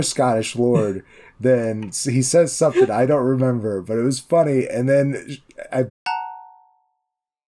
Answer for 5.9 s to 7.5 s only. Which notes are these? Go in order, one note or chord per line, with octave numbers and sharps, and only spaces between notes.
F#5 A5 A#5 F#6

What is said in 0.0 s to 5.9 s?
a Scottish lord, then he says something I don't remember, but it was funny. And then I'm